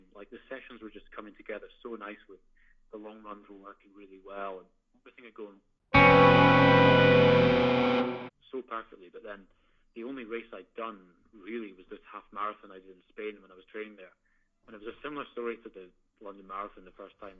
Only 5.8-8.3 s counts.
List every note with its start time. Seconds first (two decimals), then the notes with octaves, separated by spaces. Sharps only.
5.95 F1 B2 C4 C#4 B4